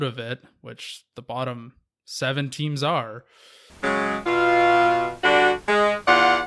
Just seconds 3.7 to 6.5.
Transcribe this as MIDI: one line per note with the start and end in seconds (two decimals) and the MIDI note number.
3.83 4.18 49
3.83 4.18 54
3.83 4.18 56
4.26 5.13 47
4.26 5.13 65
5.24 5.52 50
5.24 5.52 55
5.24 5.52 62
5.24 5.52 66
5.68 5.94 56
6.07 6.40 40
6.07 6.40 65
6.07 6.40 74
6.07 6.40 78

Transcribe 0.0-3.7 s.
of it, which the bottom seven teams are,